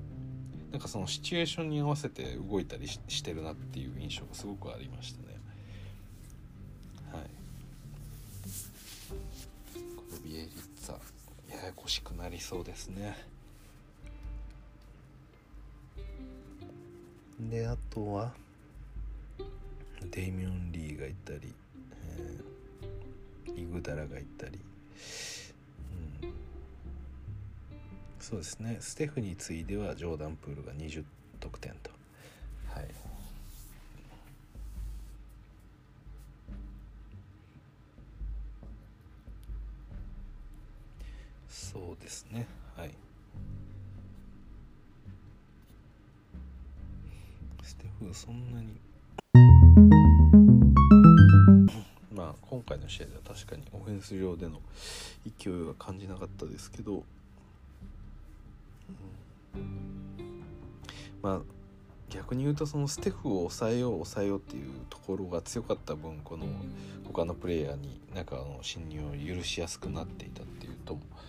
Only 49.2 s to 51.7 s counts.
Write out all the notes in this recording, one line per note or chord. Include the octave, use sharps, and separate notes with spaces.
B2 A#5
E2
E2
G#3
D#3 A#5
D#2
D#2
G#3
B2
C#2
C#2 C#6
G#3 E6
E3 E6
G2 G6
G2 E6
G3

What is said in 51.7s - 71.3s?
まあ今回の試合では確かにオフェンス上での勢いは感じなかったですけど、うん、まあ逆に言うとそのステフを抑えよう抑えようっていうところが強かった分この他のプレイヤーに中の侵入を許しやすくなっていたっていうと